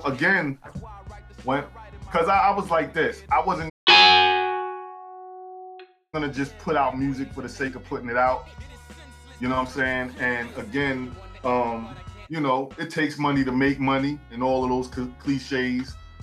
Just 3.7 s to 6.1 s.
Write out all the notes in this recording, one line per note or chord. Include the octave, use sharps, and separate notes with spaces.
F#4 G#5